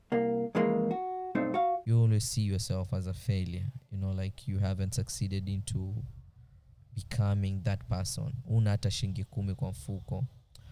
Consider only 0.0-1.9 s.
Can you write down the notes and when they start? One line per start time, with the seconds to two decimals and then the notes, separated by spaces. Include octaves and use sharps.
0.12 C2 A#3
0.55 F2 C#3 E3 G#3 A#3
0.91 F#4
1.35 B1 G2 A3 C4 D#4
1.54 F#4 F5